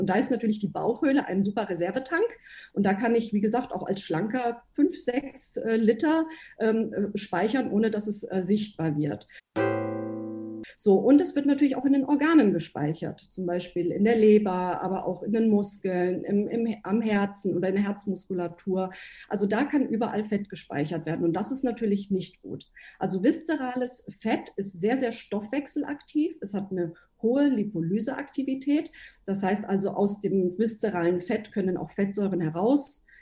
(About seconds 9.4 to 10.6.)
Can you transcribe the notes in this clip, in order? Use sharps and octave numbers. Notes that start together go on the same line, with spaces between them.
A2 B3 G4 C5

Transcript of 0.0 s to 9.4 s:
Und da ist natürlich die Bauchhöhle ein super Reservetank. Und da kann ich, wie gesagt, auch als Schlanker fünf, sechs äh, Liter ähm, äh, speichern, ohne dass es äh, sichtbar wird.